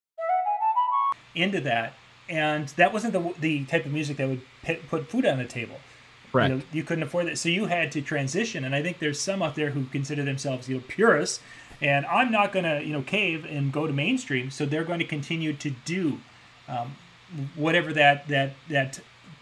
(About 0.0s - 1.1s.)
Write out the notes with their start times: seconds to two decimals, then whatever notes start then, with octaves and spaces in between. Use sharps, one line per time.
0.18 E5
0.29 F#5
0.45 G#5
0.60 A5
0.75 B5
0.91 C#6